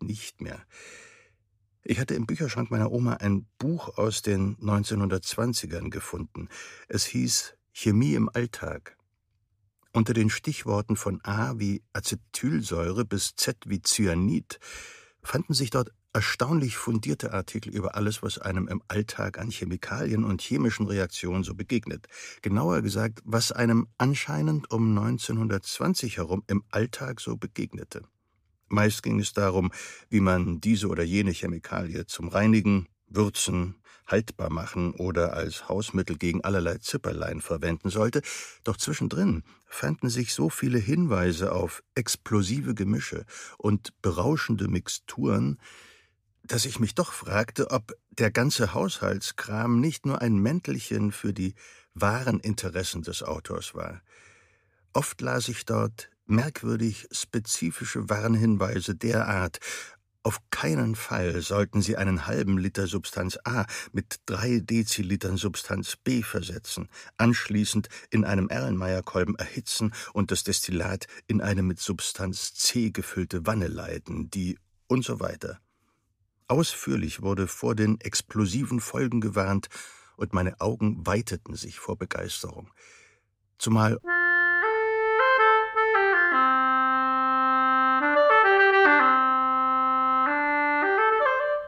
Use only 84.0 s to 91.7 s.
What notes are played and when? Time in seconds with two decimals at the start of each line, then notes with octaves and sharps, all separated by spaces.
84.07 F4
84.63 A4
85.20 C5
85.39 A4
85.76 A4
85.95 G4
86.14 F4
86.33 C4
88.01 D4
88.16 D5
88.30 A4
88.44 G4
88.58 G4
88.72 G4
88.86 D4
89.00 C4
90.27 D4
90.83 G4
90.98 A4
91.11 A4
91.20 D5
91.25 C5
91.39 D5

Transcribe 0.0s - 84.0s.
nicht mehr. Ich hatte im Bücherschrank meiner Oma ein Buch aus den 1920ern gefunden. Es hieß Chemie im Alltag. Unter den Stichworten von A wie Acetylsäure bis Z wie Cyanid fanden sich dort erstaunlich fundierte Artikel über alles, was einem im Alltag an Chemikalien und chemischen Reaktionen so begegnet. Genauer gesagt, was einem anscheinend um 1920 herum im Alltag so begegnete. Meist ging es darum, wie man diese oder jene Chemikalie zum Reinigen, würzen, haltbar machen oder als Hausmittel gegen allerlei Zipperlein verwenden sollte, doch zwischendrin fanden sich so viele Hinweise auf explosive Gemische und berauschende Mixturen, dass ich mich doch fragte, ob der ganze Haushaltskram nicht nur ein Mäntelchen für die wahren Interessen des Autors war. Oft las ich dort merkwürdig spezifische Warnhinweise der Art, auf keinen Fall sollten Sie einen halben Liter Substanz A mit drei Dezilitern Substanz B versetzen, anschließend in einem Erlenmeyerkolben erhitzen und das Destillat in eine mit Substanz C gefüllte Wanne leiten, die und so weiter. Ausführlich wurde vor den explosiven Folgen gewarnt, und meine Augen weiteten sich vor Begeisterung. Zumal